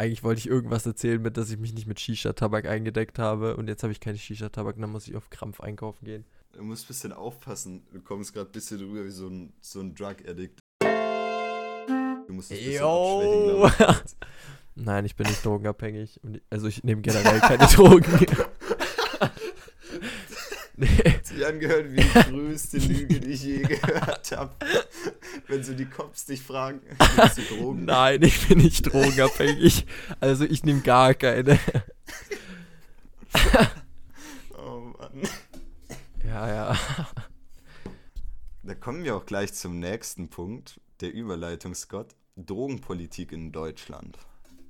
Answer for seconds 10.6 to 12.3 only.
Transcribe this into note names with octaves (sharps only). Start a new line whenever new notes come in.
A3 G4 C5 E5 F5
C4